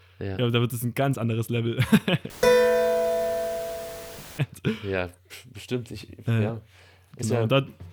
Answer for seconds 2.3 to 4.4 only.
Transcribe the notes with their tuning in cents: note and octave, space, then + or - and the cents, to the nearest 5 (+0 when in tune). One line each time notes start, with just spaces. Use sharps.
A3 +20 B4 +0